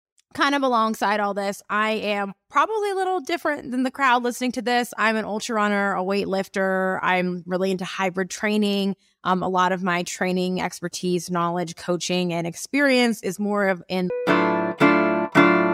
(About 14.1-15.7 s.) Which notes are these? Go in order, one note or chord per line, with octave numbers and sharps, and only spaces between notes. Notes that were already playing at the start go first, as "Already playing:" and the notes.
Already playing: B4
A2 F#3 A3 D4 F4
A2 F#3 A3 D4 F4
A2 F#3 A3 D4 F4